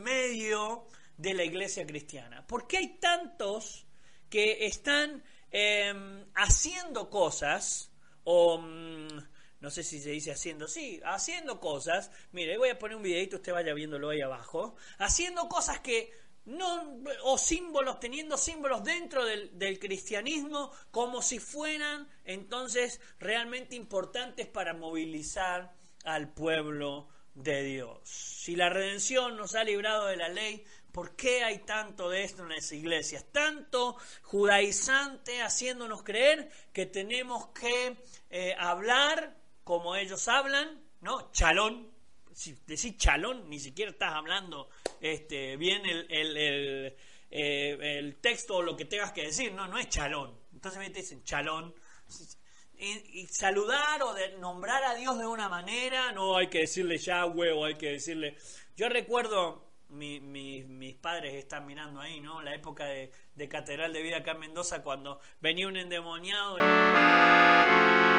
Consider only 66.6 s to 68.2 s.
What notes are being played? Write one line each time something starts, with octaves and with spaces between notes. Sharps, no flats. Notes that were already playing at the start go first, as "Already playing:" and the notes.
Already playing: F#3 A3 D4
F3 B3 D4 F4 G#4
F3 A3 C#4 F#4